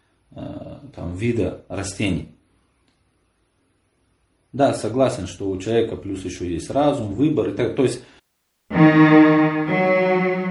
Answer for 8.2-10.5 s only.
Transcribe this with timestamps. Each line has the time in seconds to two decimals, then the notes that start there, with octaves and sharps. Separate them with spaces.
8.74 D#3
9.68 F#3